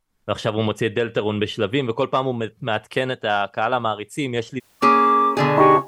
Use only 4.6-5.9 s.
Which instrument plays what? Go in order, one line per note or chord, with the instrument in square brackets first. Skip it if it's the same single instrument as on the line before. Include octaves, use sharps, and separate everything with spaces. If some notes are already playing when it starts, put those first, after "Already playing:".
[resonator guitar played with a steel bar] A#3 C#4 G#4 [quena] D6
[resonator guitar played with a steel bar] B2 D3 G#4
[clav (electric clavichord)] D#4 G4 G#5 [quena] C#6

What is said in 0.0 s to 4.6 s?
ועכשיו הוא מוציא את דלתרון בשלבים וכל פעם הוא מעדכן את הקהל המעריצים יש לי